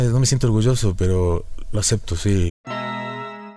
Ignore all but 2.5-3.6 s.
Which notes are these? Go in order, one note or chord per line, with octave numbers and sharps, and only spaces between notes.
B2 G#3 D#5 E5 A#5 E6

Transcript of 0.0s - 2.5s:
no me siento orgulloso, pero lo acepto, sí,